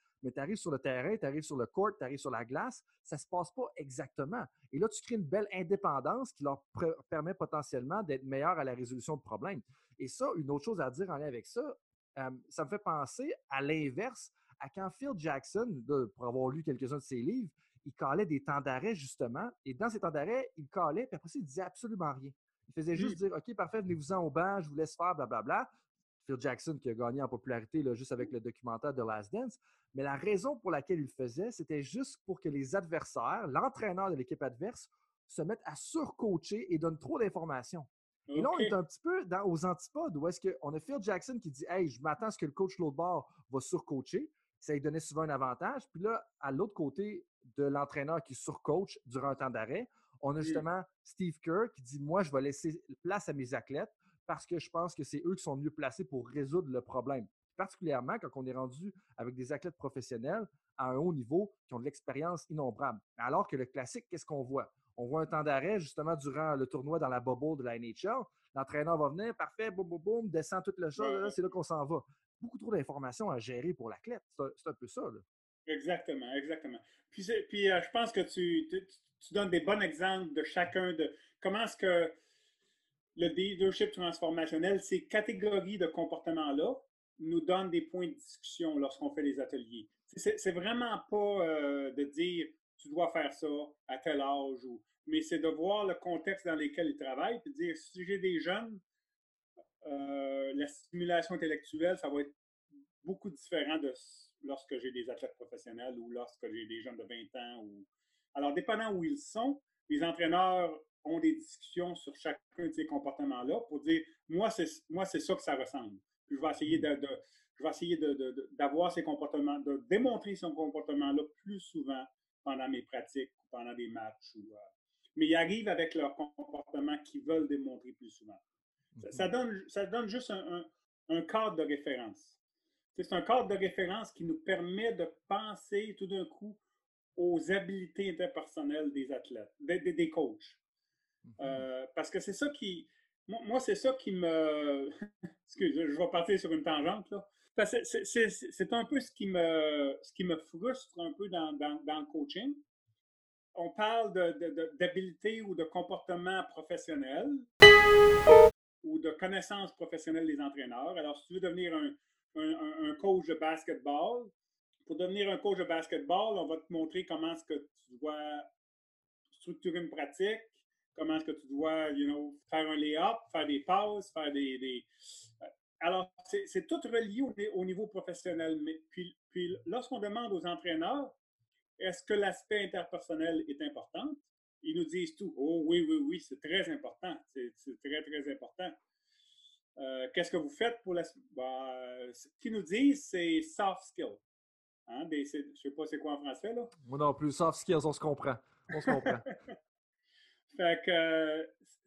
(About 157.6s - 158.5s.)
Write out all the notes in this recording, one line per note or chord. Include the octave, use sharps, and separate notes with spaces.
G#4 B6 F#7
A4 A#4 D#5